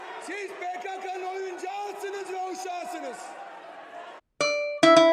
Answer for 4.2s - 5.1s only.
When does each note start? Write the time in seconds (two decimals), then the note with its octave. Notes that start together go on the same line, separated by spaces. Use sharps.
4.41 D5
4.83 E4
4.96 E4